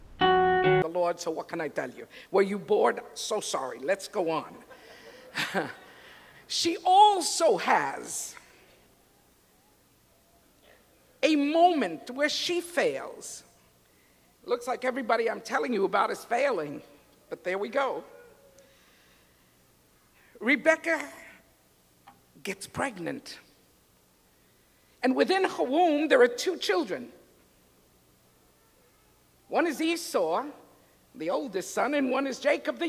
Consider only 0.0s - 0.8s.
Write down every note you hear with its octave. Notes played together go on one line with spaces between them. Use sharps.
F2 F#4
D#3 F#3 F#4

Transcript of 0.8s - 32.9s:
the Lord, so what can I tell you? Were you bored? So sorry. Let's go on. she also has a moment where she fails. Looks like everybody I'm telling you about is failing, but there we go. Rebecca gets pregnant. And within her womb, there are two children. One is Esau, the oldest son, and one is Jacob, the